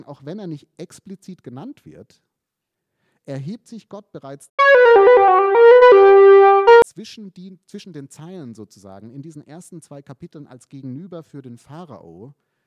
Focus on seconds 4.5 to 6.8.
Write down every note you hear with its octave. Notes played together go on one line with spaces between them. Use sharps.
C#5
B4
A#4
G4
B4
G4
F#4
G4
A#4
B4
B4
G4
A#4